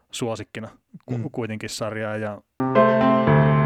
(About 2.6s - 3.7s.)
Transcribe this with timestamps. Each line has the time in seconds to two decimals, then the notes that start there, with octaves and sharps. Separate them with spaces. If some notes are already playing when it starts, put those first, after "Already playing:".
Already playing: C3
2.75 A3 C5
3.01 C4
3.27 D2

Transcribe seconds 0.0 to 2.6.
suosikkina mm. kuitenkin sarjaa, ja